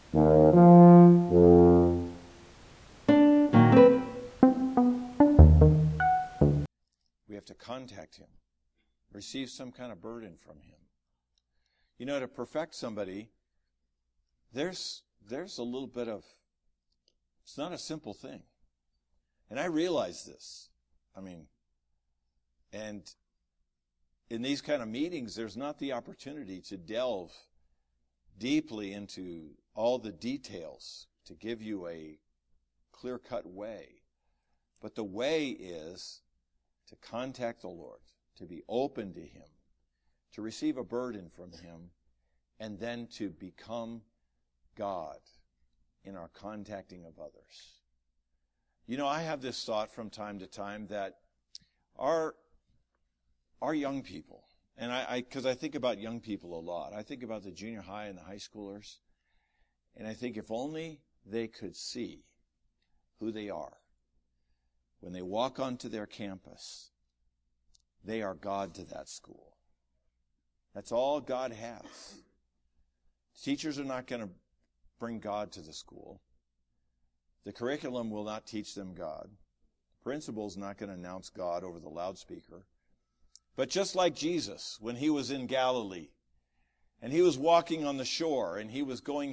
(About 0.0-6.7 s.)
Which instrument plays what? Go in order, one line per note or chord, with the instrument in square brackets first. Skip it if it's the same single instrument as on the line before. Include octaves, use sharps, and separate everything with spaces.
[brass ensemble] D#2
F3
F2
[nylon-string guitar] D4
A#2 D#3 F#3
C4 B4
[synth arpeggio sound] C4
B3
D4
D#2
D#3
F#5
D2